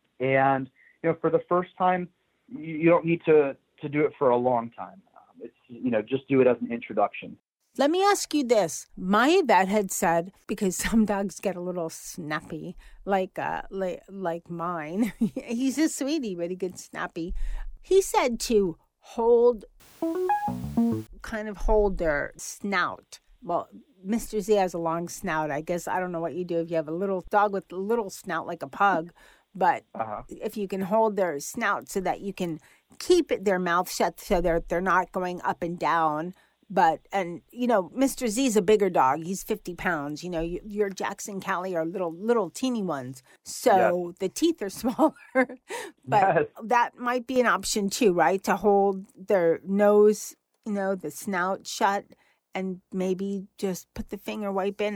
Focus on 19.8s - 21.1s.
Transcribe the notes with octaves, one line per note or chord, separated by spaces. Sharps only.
E4
F#4
G#5
B1
D2
A#3
A2